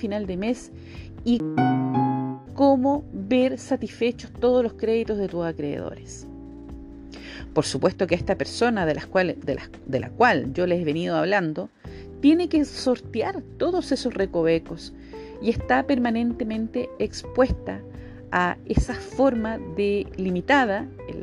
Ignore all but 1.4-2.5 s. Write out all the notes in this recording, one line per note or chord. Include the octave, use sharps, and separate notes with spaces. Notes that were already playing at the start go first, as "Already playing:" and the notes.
Already playing: D#3
C3 F#5
C3 G#5